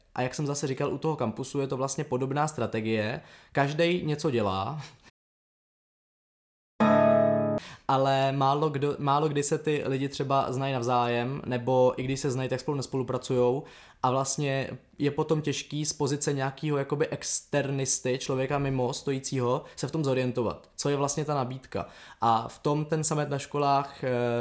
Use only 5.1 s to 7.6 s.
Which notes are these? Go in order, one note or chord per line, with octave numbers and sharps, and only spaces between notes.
A2 D3 A3 G#4 D#5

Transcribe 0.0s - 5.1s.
a jak jsem zase říkal, u toho kampusu je to vlastně podobná strategie. Každý něco dělá,